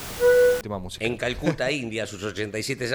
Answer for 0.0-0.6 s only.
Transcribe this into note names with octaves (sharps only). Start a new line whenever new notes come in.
B4